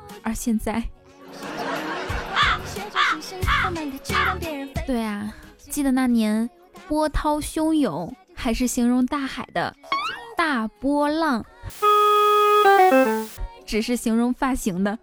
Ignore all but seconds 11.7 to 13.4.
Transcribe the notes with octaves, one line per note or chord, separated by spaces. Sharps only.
G#4
G4
F#4
C4
A3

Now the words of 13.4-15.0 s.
只是形容发型的。